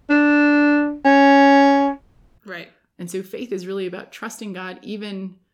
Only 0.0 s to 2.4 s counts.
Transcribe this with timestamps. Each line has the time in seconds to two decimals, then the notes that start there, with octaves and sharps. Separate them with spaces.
0.10 D4
1.05 C#4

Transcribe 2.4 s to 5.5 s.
Right. And so faith is really about trusting God even